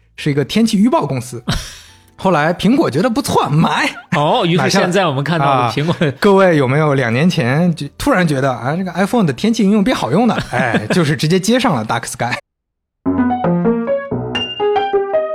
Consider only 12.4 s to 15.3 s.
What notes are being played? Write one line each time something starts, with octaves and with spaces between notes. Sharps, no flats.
F#2
B3
F#5
F3
A#3
C#5
B1
F7
G#4
G5
G4
D#5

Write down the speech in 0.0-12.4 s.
是一个天气预报公司。后来苹果觉得不错，买。哦， 于是现在我们看到苹果， 各位有没有两年前就突然觉得啊，这个 iPhone 的天气应用变好用的？哎，就是直接接上了 Dark Sky。